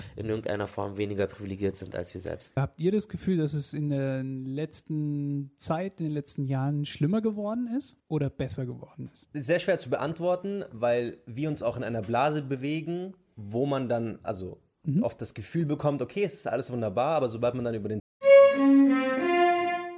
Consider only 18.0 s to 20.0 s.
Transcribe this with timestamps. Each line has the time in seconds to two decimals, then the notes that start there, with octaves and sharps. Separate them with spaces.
18.24 C#5
18.57 C#4
18.90 C4
19.23 F4